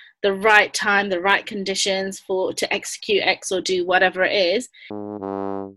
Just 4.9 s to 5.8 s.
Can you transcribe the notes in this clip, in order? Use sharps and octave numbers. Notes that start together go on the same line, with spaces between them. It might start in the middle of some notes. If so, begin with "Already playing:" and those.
Already playing: G#2
G2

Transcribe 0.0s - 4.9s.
the right time, the right conditions for to execute X or do whatever it is.